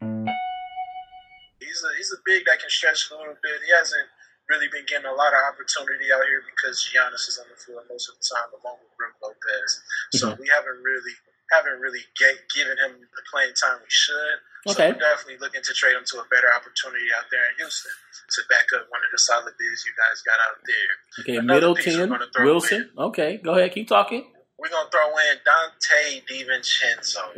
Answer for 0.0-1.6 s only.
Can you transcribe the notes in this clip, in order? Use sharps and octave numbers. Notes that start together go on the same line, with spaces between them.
A2
F#5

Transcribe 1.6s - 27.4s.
He's a he's a big that can stretch a little bit. He hasn't really been getting a lot of opportunity out here because Giannis is on the floor most of the time, along with Brook Lopez. So Mm-hmm. we haven't really haven't really get, given him the playing time we should. So Okay. we're definitely looking to trade him to a better opportunity out there in Houston to back up one of the solid bigs you guys got out there. okay. another Middleton, Wilson. Okay, go ahead. Keep talking. we're gonna throw in Donte DiVincenzo.